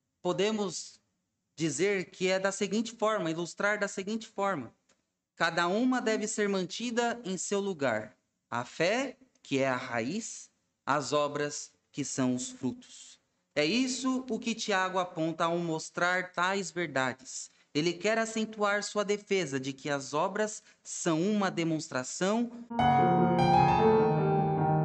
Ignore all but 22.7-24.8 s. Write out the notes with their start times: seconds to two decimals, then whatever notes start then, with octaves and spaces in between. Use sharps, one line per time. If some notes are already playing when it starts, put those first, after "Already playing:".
Already playing: A#3
22.79 C#3 F#5
22.99 F3
23.18 F3
23.38 C#3 G5
23.53 C#3 G#5
23.68 A5
23.79 A3
23.98 D#3
24.17 G3
24.38 G3
24.57 D#3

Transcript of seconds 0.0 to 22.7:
podemos dizer que é da seguinte forma, ilustrar da seguinte forma: cada uma deve ser mantida em seu lugar. A fé, que é a raiz, as obras, que são os frutos. É isso o que Tiago aponta ao mostrar tais verdades. Ele quer acentuar sua defesa de que as obras são uma demonstração